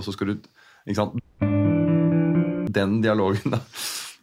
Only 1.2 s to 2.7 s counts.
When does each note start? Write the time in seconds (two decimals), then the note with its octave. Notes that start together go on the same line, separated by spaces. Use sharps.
1.41 G#2 D4
1.65 E3
1.88 E3
2.12 E3
2.35 F3